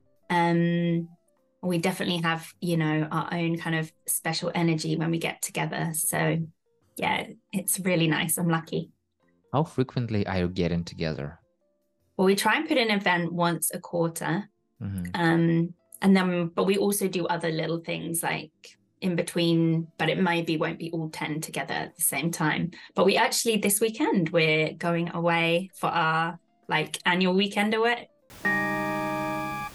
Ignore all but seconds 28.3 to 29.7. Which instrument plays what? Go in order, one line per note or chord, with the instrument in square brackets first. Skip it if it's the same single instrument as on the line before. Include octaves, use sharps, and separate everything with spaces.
[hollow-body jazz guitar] C#2 G3 [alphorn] D#4 [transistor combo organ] G#5 D6 [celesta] A#6